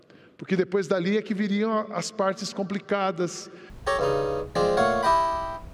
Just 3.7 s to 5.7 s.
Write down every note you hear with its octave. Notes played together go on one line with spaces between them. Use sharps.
G4 A4 C#5 A#5
G2 C#3 D#4
F3 G#3 C4 D4
A#2 A3 C#5 F5 F#5
E4 G4 D#5 G5 B5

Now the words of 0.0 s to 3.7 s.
Porque depois dali é que viriam as partes complicadas